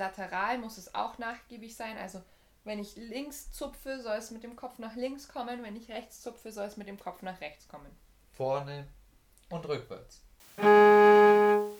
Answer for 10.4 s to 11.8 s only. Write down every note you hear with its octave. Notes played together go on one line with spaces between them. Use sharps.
G#3 G#4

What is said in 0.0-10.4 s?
Lateral muss es auch nachgiebig sein. Also wenn ich links zupfe, soll es mit dem Kopf nach links kommen. Wenn ich rechts zupfe, soll es mit dem Kopf nach rechts kommen. Vorne und rückwärts.